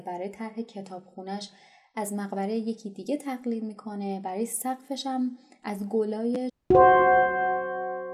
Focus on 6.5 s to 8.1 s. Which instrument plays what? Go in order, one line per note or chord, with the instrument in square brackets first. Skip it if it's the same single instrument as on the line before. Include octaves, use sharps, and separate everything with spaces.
[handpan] F#4 C5